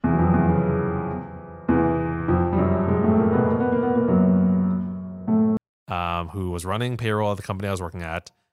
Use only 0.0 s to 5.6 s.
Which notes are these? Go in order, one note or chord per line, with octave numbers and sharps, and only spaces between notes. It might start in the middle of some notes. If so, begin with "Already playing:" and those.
E2 E3
F#3
F2 F3
E2 E3
C#3
E2 E3
F2 F3
G3
F#2 F#3
G#2 G#3
A2 A3
A#2 A#3
B2 B3
A#3
B3
A#3
B3
A#2 A#3
F#2 F#3
A2 A3